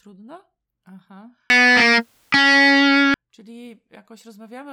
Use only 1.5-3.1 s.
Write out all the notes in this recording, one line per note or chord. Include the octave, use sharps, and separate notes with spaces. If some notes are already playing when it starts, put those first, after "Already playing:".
Already playing: B3
A#3
C#4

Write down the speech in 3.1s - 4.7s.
Czyli jakoś rozmawiamy